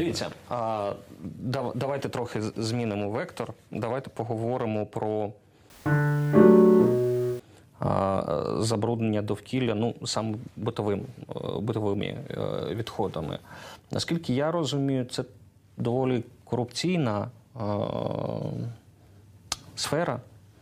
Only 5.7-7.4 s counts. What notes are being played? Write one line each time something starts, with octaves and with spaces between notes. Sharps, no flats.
D3
F#3 A3 D4 G4
B2